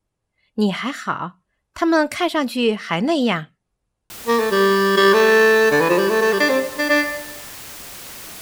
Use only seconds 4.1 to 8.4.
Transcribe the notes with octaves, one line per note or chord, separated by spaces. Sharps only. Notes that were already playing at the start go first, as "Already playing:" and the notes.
A#3
A3
G3
G3
A3
D3
E3
F3
G3
A3
A3
G3
D4
C4
D4
D4